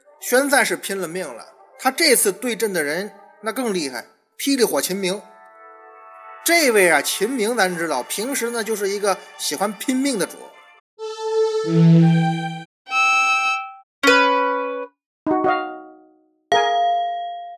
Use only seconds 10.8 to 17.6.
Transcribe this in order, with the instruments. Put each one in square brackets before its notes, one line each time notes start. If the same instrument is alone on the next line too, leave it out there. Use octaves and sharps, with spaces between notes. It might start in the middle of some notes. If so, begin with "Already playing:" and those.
[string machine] A4
A4
E3
G5
[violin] G5 E6
[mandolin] C#4 B4
[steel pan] D#4 F#4
F#4 D#5 F5
[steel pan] G#4 A#4 G#5 [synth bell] F5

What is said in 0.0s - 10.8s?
宣赞是拼了命了，他这次对阵的人那更厉害，霹雳火秦明。这位啊，秦明咱知道，平时呢就是一个喜欢拼命的主。